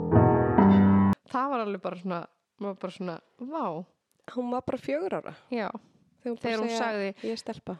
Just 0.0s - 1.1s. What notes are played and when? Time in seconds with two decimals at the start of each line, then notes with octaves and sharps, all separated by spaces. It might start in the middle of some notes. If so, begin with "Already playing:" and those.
Already playing: E1
0.11 E2 B2
0.58 G2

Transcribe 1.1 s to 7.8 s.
það var alveg bara svona maður bara svona, vá, Hún var bara fjögur ára. já Þegar hún, Þegar hún sagði- Ég er stelpa.